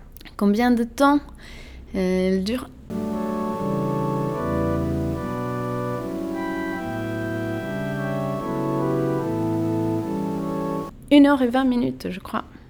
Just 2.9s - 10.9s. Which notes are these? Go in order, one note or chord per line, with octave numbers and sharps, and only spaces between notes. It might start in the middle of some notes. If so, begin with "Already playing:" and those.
Already playing: G2 F#3 A3 D4
A4 C#5
C#3 E3 G3 D4
E2 C#3 G3 B3 E4 B4 D5
B2 F#3 B3 D4 B4 D5
G2 F#3 C#4 E4
G5 B5
A2 F#3 B3 E4 E5 G5
C#3 G3 D4
C#5 E5
C#3 F#3 B3 E4 A4 C#5
G4 B4
A2 E3 B3 E4 A4
A4
G2 E3 G3 C#4 A4
A4 C#5